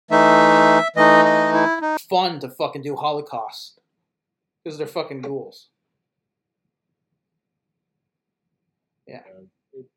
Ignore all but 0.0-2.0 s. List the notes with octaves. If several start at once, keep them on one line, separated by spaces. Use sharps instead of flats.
E3 A3 D#4 E5
E3 A3 D#4 D#5
D#5
E4
D#4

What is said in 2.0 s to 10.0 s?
fun to fucking do Holocaust because they're fucking ghouls. Yeah